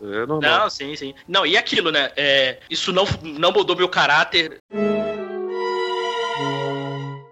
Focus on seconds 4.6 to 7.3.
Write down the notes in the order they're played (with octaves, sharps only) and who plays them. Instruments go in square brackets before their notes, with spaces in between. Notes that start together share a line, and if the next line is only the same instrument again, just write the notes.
[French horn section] D#2 A3 [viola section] G#3 A4 E5
[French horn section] F#4 [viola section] G4
[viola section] A#4 F5 B5
[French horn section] C#3